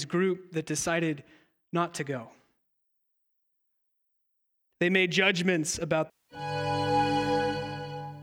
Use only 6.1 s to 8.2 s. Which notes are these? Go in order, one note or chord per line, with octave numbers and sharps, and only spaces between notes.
G#1 D3 B4 G#5 F#6